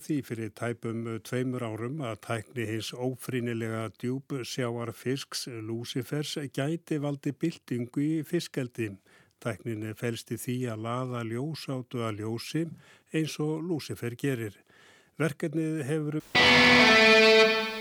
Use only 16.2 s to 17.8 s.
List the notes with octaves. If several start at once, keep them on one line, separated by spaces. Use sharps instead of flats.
D#2 B3
A3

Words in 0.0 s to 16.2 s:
því fyrir tæpum tveimur árum að tækni hins ófrínilega djúb sjáar fisks Lucifers gæti valdi byltingu í fiskeldi. Tækninni fælst í því að laða ljósátu að ljósi eins og Lucifer gerir. Verkefnið hefur